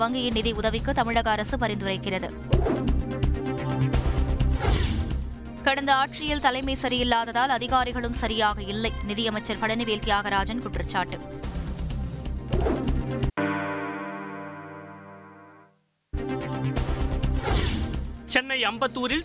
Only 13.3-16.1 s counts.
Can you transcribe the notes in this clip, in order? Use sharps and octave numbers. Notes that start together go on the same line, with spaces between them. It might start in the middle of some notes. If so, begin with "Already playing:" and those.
G2 D#3 D4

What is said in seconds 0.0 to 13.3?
வங்கியின் நிதி உதவிக்கு தமிழக அரசு பரிந்துரைக்கிறது. கடந்த ஆட்சியில் தலைமை சரியில்லாததால் அதிகாரிகளும் சரியாக இல்லை. நிதியமைச்சர் பழனிவேல் தியாகராஜன் குற்றச்சாட்டு.